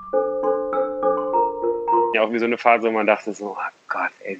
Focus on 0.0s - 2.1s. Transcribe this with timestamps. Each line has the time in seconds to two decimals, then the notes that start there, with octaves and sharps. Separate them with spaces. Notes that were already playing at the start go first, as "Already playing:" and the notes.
Already playing: D6
0.13 D4 A4 C5
0.43 D4 A4 C5 C6
0.73 D4 A4 C5 E6
1.03 D4 A4 C5 D6
1.17 C6
1.33 F4 A#4 A#5
1.62 F4 A#4
1.88 A#5
1.92 F4 A#4 C6